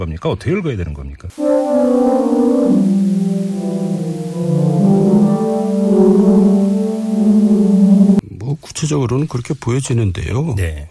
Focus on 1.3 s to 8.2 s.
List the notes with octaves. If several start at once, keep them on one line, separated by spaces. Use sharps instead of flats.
C4 D4
B3 C#4
A#3 C4
F3 G3
E3 F#3
G3
E3 F#3
D#3 F3
E3
F3
D3 E3
D#3 F3
F3 G3
F#3 G#3
G3 A3
F#3 G#3
G3 A3
F#3 G#3
F#3 G#3